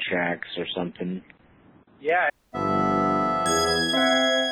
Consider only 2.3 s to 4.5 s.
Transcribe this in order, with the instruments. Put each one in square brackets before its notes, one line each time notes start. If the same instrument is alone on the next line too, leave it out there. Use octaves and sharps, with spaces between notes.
[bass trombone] G1 [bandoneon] F3 B3 E5
[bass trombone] E2 [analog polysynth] G#6
[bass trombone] C4 [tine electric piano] E5 F#5 [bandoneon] C6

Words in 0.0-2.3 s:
tracks or something. yeah,